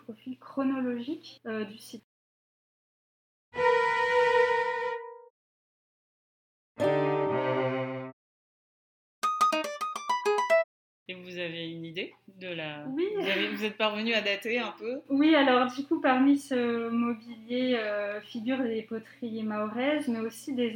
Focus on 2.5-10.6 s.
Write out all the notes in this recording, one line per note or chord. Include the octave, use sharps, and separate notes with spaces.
A#4 B4
D3 D4 D#4 G4
C3
D#6
D#6
D#4
D5
D#6
D6
B5
G#4
B5
E5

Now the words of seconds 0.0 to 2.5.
profil chronologique euh, du site.